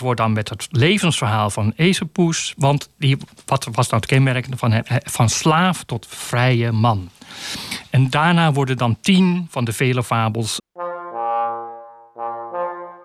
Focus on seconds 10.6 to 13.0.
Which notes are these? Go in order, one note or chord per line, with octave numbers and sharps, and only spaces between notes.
F3
A#2
A#2
F3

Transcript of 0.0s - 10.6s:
wordt dan met het levensverhaal van Aesopus. Want die, wat was nou het kenmerk van, van slaaf tot vrije man? En daarna worden dan tien van de vele fabels